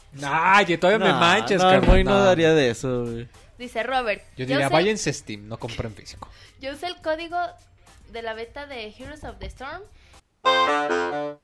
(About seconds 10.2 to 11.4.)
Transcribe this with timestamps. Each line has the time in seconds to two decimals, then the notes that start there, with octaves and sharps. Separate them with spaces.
10.45 F2 C5
10.67 D3
10.88 F2
11.10 D3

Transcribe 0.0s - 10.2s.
no. Ay, todavía me manches, no, el carnal. Moy no daría de eso, güey. Dice Robert. Yo diría, váyanse Steam, no compren físico. Yo usé el código de la beta de Heroes of the Storm.